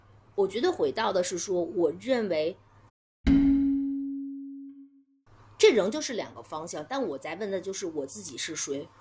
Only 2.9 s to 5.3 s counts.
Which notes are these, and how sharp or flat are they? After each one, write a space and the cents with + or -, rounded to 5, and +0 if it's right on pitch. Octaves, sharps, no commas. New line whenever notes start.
C#4 -10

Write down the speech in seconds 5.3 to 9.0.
这仍旧是两个方向，但我在问的就是我自己是谁。